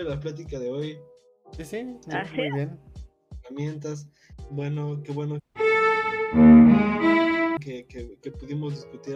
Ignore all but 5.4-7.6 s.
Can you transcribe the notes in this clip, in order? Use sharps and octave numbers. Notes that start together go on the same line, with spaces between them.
A4
D#2
G#3
E4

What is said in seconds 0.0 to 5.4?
la plática de hoy. Sí, sí, muy, bien. herramientas. Bueno, qué bueno